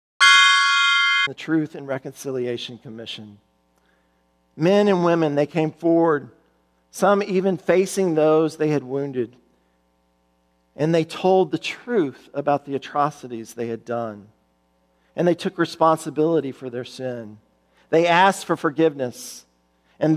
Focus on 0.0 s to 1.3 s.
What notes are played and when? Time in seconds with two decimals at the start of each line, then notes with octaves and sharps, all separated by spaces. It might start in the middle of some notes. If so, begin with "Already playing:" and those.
0.21 C#6 F6 F#6 G#6 C7 G7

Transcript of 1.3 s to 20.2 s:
the Truth and Reconciliation Commission. Men and women, they came forward some even facing those they had wounded. And they told the truth about the atrocities they had done. And they took responsibility for their sin. They asked for forgiveness. And